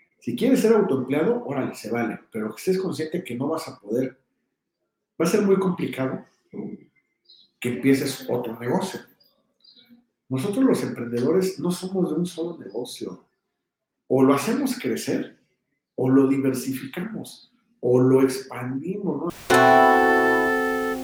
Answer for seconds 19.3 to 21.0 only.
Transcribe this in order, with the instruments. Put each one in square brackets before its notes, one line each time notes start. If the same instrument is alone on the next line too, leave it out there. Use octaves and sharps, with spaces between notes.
[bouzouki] B2 E4 [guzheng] C4 F#4 [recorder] A4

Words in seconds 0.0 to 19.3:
Si quieres ser autoempleado, órale, se vale, pero que estés consciente que no vas a poder. Va a ser muy complicado que empieces otro negocio. Nosotros los emprendedores no somos de un solo negocio. O lo hacemos crecer, o lo diversificamos, o lo expandimos, ¿no?